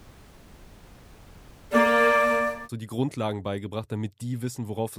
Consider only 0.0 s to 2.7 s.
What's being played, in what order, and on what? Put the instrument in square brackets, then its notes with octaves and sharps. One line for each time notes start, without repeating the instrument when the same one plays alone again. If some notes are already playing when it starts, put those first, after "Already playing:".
[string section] A#3 [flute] D5